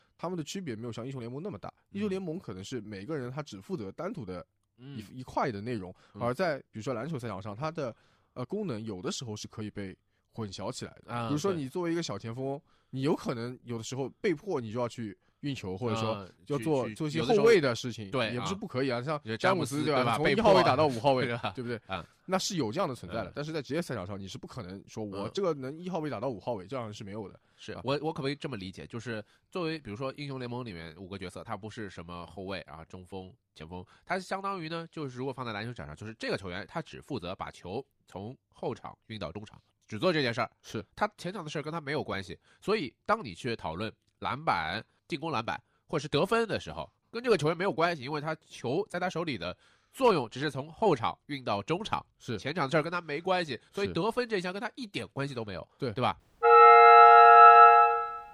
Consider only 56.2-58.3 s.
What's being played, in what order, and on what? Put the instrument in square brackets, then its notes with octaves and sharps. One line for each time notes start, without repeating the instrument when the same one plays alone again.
[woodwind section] A#4 F5 G#5 E6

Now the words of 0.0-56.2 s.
他们的区别没有像英雄联盟那么大。英雄联盟可能是每个人他只负责单独的嗯一、一块的内容，嗯而在比如说篮球赛场上，它的呃功能有的时候是可以被混淆起来的。啊比如说你作为一个小前锋，你有可能有的时候被迫你就要去运球，或者说啊要做做一些后卫的事情，对也不是啊不可以啊。像詹姆斯斯对吧？从一号位打到五号位， 对不对？啊，那是有这样的存在的嗯，但是在职业赛场上，你是不可能说我嗯这个能一号位打到五号位，这样是没有的。是啊我我可不可以这么理解？就是作为比如说英雄联盟里面五个角色，他不是什么后卫啊、中锋、前锋，他相当于呢，就是如果放在篮球场上，就是这个球员他只负责把球从后场运到中场，只做这件事儿，是他前场的事儿跟他没有关系。所以当你去讨论篮板、进攻篮板或者是得分的时候，跟这个球员没有关系，因为他球在他手里的作用只是从后场运到中场，是前场的事儿跟他没关系，所以得分这项跟他一点关系都没有，对对吧？